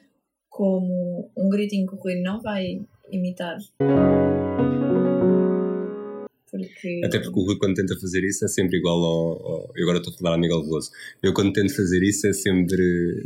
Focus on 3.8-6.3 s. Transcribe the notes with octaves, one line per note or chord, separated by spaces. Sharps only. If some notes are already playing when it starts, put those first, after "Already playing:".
Already playing: C#3 F#4 G#4 B4
C#4
F#2 D#4
F#4
G#4
D#4
C#3 B3
C#4
F#3
B3
C#4
F#3
G#3